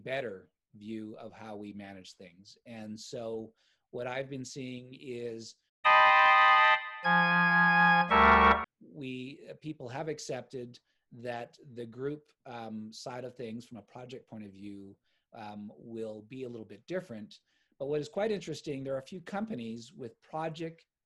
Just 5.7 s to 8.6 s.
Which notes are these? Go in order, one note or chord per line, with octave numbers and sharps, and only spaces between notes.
D#5 G5 A5 B5 C6 D#6
F3 G#5 G#6
D2 G3 A3 A#4 E5 C#6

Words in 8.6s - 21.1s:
we uh, people have accepted that the group um, side of things from a project point of view um, will be a little bit different. But what is quite interesting, there are a few companies with project